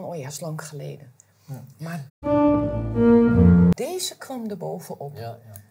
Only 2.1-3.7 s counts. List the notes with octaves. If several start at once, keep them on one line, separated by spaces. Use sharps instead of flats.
D4
A1
A#3
F2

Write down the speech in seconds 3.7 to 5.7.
deze kwam er bovenop. Ja, ja.